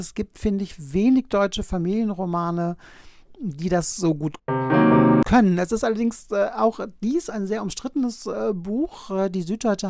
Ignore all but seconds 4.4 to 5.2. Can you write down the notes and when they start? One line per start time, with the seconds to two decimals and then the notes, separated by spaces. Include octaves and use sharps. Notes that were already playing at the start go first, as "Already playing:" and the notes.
4.48 C3
4.70 D#3 F#3 A#3
4.91 C3